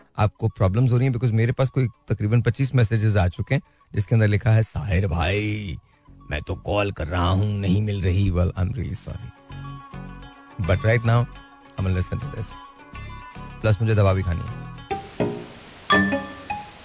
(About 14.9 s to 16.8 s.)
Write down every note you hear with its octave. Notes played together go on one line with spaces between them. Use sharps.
G4
A#1
G2 G3 C6 D6 A6
C#4
G#5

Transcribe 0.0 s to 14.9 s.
आपको प्रॉब्लम्स हो रही हैं बिकॉज़ मेरे पास कोई तकरीबन 25 मैसेजेस आ चुके हैं, जिसके अंदर लिखा है, साहिर भाई, मैं तो कॉल कर रहा हूँ, नहीं मिल रही। Well I am really sorry but right now I am listen to this plus मुझे दवा भी खानी है।